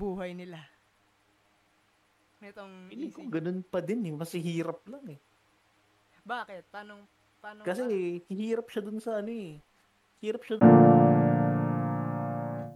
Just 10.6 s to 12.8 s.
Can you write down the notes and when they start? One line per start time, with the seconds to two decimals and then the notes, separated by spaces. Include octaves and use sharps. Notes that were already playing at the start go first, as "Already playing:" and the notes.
10.61 A#2 D3 F3 A3 A#3